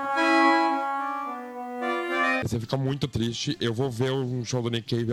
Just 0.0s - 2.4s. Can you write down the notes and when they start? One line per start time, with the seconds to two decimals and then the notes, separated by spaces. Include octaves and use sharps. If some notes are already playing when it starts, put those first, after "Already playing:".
Already playing: C#4
0.16 E4 G#5
0.44 C#4
0.71 C#4
0.99 D4
1.26 B3
1.54 B3
1.81 F4 D5
2.09 C4 D5
2.23 D#5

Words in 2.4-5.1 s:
você fica muito triste. Eu vou ver um show do Nick Cave